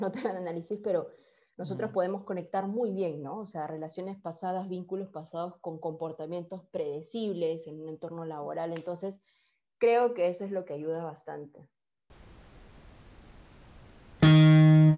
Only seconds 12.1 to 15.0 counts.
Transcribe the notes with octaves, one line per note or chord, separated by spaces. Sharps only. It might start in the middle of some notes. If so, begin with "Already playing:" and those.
D#3